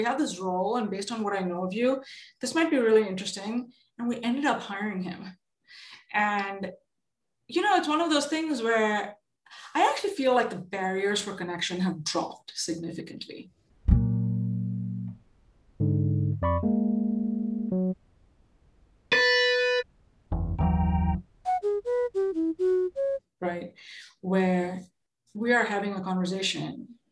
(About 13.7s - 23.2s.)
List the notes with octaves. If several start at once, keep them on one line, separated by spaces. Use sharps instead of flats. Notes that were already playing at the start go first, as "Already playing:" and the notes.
A#2 F#3
G#2 D3
F2 D5 B5 C#6
G#3 A#3
F#3
B4 A6
F#1 E2
F#1 D#2 E3 F#3 G5 A#5
F#5
G#4
B4
G4
E4
F#4
C#5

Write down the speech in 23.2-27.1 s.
right? Where we are having a conversation